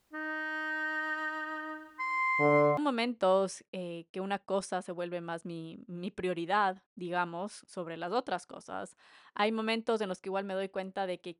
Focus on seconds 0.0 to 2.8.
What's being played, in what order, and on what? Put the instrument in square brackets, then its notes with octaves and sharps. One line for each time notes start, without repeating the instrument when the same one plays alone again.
[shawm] D#4
C6
[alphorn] D3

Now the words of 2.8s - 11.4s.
momentos eh, que una cosa se vuelve más mi, prioridad, digamos, sobre las otras cosas. Hay momentos en los que igual me doy cuenta de que